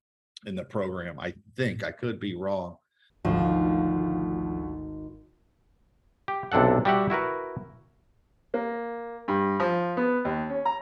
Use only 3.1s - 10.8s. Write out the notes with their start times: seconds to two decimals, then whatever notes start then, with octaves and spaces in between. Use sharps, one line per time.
3.25 G#1 D2 F3 F5
6.28 G4
6.52 B1 C3 D4 A4 F#5
6.85 G3 F#4 G4 E5 F#5
7.10 E4 F#4 A#4 B4
8.54 A#3
9.28 G2
9.60 F3
9.97 B3
10.25 D#2
10.50 C#4
10.65 A#5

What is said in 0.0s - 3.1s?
in the program. I think I could be wrong,